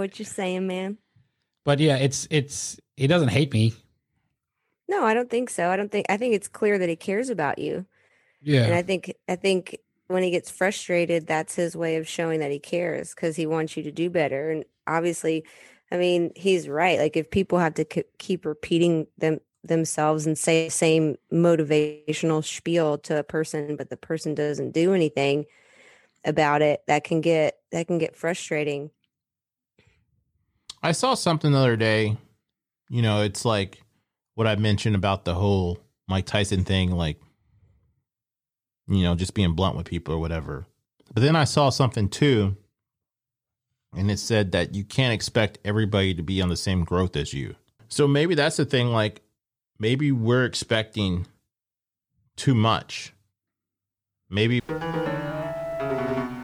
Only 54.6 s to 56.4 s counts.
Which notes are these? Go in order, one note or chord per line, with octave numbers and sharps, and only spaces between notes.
D#3 B4
E3 B4
D#3 B4
D3 C#5
D5
D#5
E5
C#3
C3
B2
C3
B2